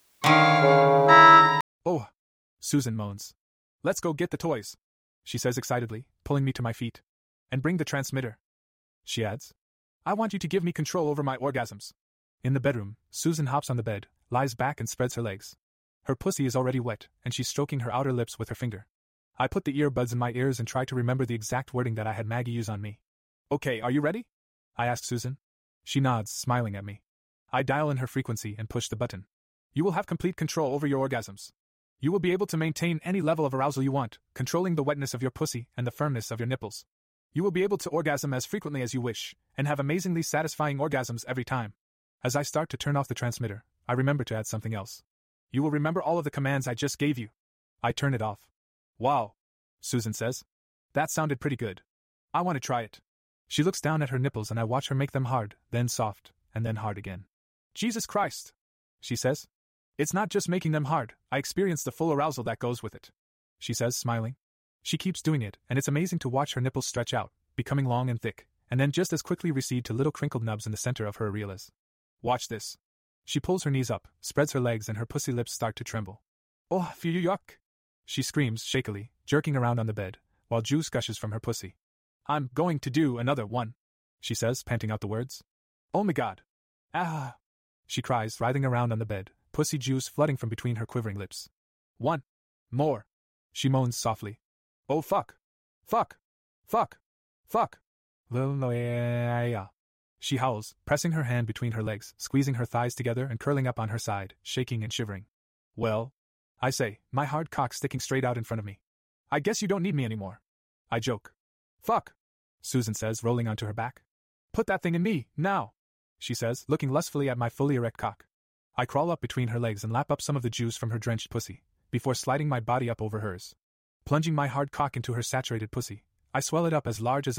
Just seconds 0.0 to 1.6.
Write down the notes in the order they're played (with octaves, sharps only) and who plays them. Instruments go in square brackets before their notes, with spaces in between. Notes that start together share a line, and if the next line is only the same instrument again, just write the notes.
[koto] D3 D#3 [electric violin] C#5 F5
[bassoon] C#3
[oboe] E4 [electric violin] A#5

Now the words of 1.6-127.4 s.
Oh! Susan moans. Let's go get the toys, she says excitedly, pulling me to my feet. And bring the transmitter. She adds. I want you to give me control over my orgasms. In the bedroom, Susan hops on the bed, lies back, and spreads her legs. Her pussy is already wet, and she's stroking her outer lips with her finger. I put the earbuds in my ears and try to remember the exact wording that I had Maggie use on me. Okay, are you ready? I ask Susan. She nods, smiling at me. I dial in her frequency and push the button. You will have complete control over your orgasms. You will be able to maintain any level of arousal you want, controlling the wetness of your pussy and the firmness of your nipples. You will be able to orgasm as frequently as you wish, and have amazingly satisfying orgasms every time. As I start to turn off the transmitter, I remember to add something else. You will remember all of the commands I just gave you. I turn it off. Wow, Susan says. That sounded pretty good. I want to try it. She looks down at her nipples and I watch her make them hard, then soft, and then hard again. Jesus Christ! She says. It's not just making them hard, I experience the full arousal that goes with it. She says, smiling. She keeps doing it, and it's amazing to watch her nipples stretch out, becoming long and thick, and then just as quickly recede to little crinkled nubs in the center of her areolas. Watch this. She pulls her knees up, spreads her legs, and her pussy lips start to tremble. Oh, phew yuck! She screams shakily, jerking around on the bed, while juice gushes from her pussy. I'm going to do another one, she says, panting out the words. Oh my god. Ah! She cries, writhing around on the bed, pussy juice flooding from between her quivering lips. One. More. She moans softly. Oh fuck. Fuck. Fuck. Fuck. No. She howls, pressing her hand between her legs, squeezing her thighs together and curling up on her side, shaking and shivering. Well? I say, my hard cock sticking straight out in front of me. I guess you don't need me anymore. I joke. Fuck, Susan says, rolling onto her back. Put that thing in me, now, she says, looking lustfully at my fully erect cock. I crawl up between her legs and lap up some of the juice from her drenched pussy, before sliding my body up over hers. Plunging my hard cock into her saturated pussy, I swell it up as large as